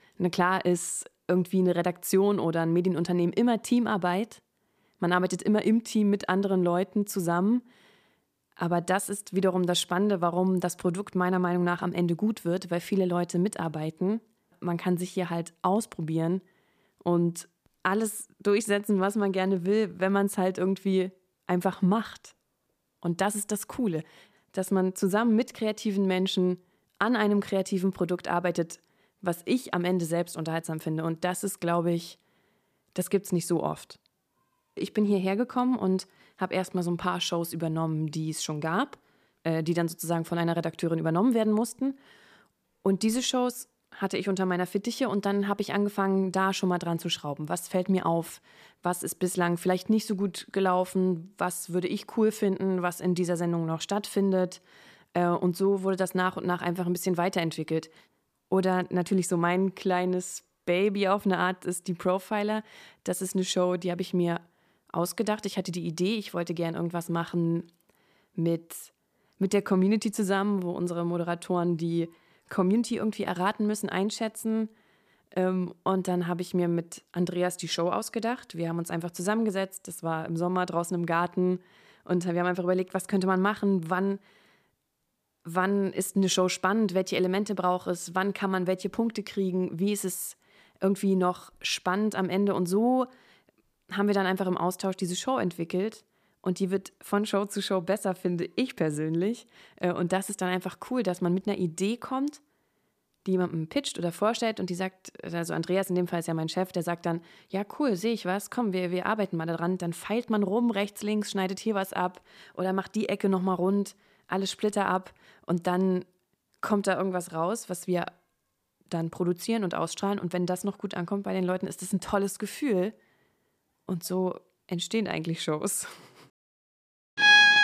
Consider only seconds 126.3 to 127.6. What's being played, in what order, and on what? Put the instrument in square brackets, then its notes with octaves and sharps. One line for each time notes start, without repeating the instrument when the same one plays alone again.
[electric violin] G#5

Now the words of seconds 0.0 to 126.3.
Na klar ist irgendwie eine Redaktion oder ein Medienunternehmen immer Teamarbeit. Man arbeitet immer im Team mit anderen Leuten zusammen. Aber das ist wiederum das Spannende, warum das Produkt meiner Meinung nach am Ende gut wird, weil viele Leute mitarbeiten. Man kann sich hier halt ausprobieren und alles durchsetzen, was man gerne will, wenn man es halt irgendwie einfach macht. Und das ist das Coole, dass man zusammen mit kreativen Menschen an einem kreativen Produkt arbeitet, was ich am Ende selbst unterhaltsam finde. Und das ist, glaube ich, das gibt es nicht so oft. Ich bin hierher gekommen und habe erstmal so ein paar Shows übernommen, die es schon gab, äh, die dann sozusagen von einer Redakteurin übernommen werden mussten. Und diese Shows hatte ich unter meiner Fittiche und dann habe ich angefangen, da schon mal dran zu schrauben. Was fällt mir auf? Was ist bislang vielleicht nicht so gut gelaufen? Was würde ich cool finden, was in dieser Sendung noch stattfindet? Äh, und so wurde das nach und nach einfach ein bisschen weiterentwickelt. Oder natürlich so mein kleines Baby auf eine Art ist die Profiler. Das ist eine Show, die habe ich mir ausgedacht. Ich hatte die Idee, ich wollte gern irgendwas machen mit, mit der Community zusammen, wo unsere Moderatoren die Community irgendwie erraten müssen, einschätzen. Ähm, und dann habe ich mir mit Andreas die Show ausgedacht. Wir haben uns einfach zusammengesetzt. Das war im Sommer draußen im Garten. Und wir haben einfach überlegt, was könnte man machen, wann wann ist eine Show spannend, welche Elemente braucht es, wann kann man welche Punkte kriegen, wie ist es irgendwie noch spannend am Ende. Und so haben wir dann einfach im Austausch diese Show entwickelt. Und die wird von Show zu Show besser, finde ich persönlich. Äh, und das ist dann einfach cool, dass man mit einer Idee kommt, die jemandem pitcht oder vorstellt und die sagt, also Andreas in dem Fall ist ja mein Chef, der sagt dann, ja cool, sehe ich was, komm, wir, wir arbeiten mal daran. Dann feilt man rum, rechts, links, schneidet hier was ab oder macht die Ecke nochmal rund, alle Splitter ab und dann kommt da irgendwas raus, was wir dann produzieren und ausstrahlen. Und wenn das noch gut ankommt bei den Leuten, ist das ein tolles Gefühl. Und so entstehen eigentlich Shows.